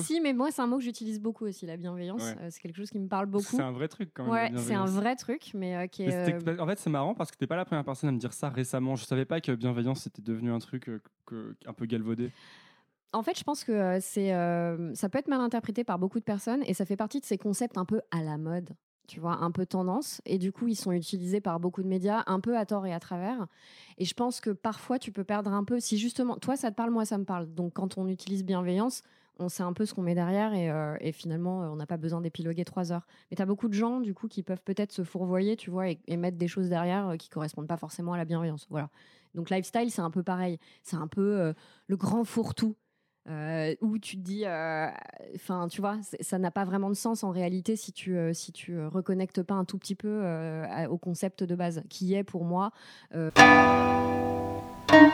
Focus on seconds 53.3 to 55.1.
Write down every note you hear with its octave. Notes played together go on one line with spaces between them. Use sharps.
E2 G2 C3 B3 G5
G2 D#4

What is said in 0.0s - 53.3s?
Si, mais moi, c'est un mot que j'utilise beaucoup aussi, la bienveillance. Ouais. Euh, c'est quelque chose qui me parle beaucoup. C'est un vrai truc quand même. Ouais, c'est un vrai truc, mais qui est. En fait, c'est marrant parce que t'es pas la première personne à me dire ça récemment. Je savais pas que bienveillance c'était devenu un truc que- un peu galvaudé. En fait, je pense que c'est, ça peut être mal interprété par beaucoup de personnes et ça fait partie de ces concepts un peu à la mode, tu vois, un peu tendance. Et du coup, ils sont utilisés par beaucoup de médias, un peu à tort et à travers. Et je pense que parfois, tu peux perdre un peu. Si justement, toi, ça te parle, moi, ça me parle. Donc, quand on utilise bienveillance, on sait un peu ce qu'on met derrière et, euh, finalement, euh, on n'a pas besoin d'épiloguer trois heures. Mais tu as beaucoup de gens, du coup, qui peuvent peut-être se fourvoyer, tu vois, et, et mettre des choses derrière euh, qui correspondent pas forcément à la bienveillance. Voilà. Donc, lifestyle, c'est un peu pareil. C'est un peu le grand fourre-tout. Où tu te dis, enfin, tu vois, ça n'a pas vraiment de sens en réalité si tu si tu reconnectes pas un tout petit peu au concept de base, qui est pour moi